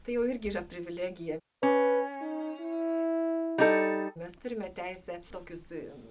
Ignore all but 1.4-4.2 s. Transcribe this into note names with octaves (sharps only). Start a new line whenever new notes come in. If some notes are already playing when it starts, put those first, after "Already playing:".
C#4 B4
D#4
E4
G3 D#4 A4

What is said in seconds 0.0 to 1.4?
Tai jau irgi yra privilegija.